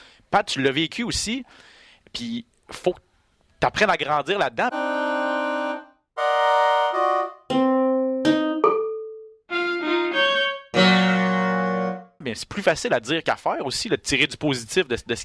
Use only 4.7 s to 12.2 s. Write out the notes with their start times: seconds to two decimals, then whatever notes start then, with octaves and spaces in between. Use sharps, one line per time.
4.71 C4 D4 D#4 C5 G5 F#6
6.17 A#4 D5 D#5 F#5 A#5 C6
6.93 F4 F#4 D5 D#5
7.50 C4
8.25 D#4
8.64 A4
9.50 F4 F5
9.82 D#4 F4
10.14 C#5 G6
10.74 A#2 F#3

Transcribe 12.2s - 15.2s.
Bien, c'est plus facile à dire qu'à faire aussi, de tirer du positif de, ce